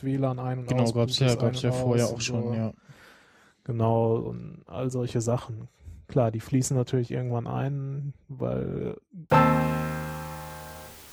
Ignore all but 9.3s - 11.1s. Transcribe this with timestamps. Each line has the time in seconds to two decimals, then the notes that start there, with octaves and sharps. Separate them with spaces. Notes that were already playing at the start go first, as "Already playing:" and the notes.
9.31 D#2 C4 C5 A5 E6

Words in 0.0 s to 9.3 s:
WLAN ein und Genau, aus. gab's ja, gab's ja vorher auch schon, so. ja. Genau, und all solche Sachen. Klar, die fließen natürlich irgendwann ein, weil